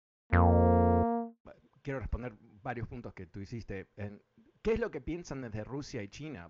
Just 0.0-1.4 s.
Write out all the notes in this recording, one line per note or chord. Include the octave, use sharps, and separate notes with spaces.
F2 A#3